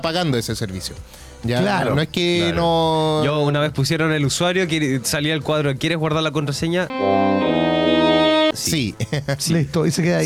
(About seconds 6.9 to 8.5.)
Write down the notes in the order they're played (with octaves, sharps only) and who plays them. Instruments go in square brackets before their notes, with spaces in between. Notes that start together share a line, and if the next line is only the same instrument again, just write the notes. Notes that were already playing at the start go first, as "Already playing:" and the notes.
Already playing: [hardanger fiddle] C4
[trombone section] G2
[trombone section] E2 [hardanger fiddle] D#4
[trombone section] E2